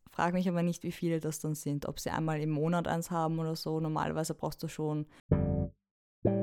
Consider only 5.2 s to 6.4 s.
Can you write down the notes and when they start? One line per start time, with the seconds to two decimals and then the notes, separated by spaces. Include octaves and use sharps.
5.31 G1 F2 D3 G3
6.25 A2 G3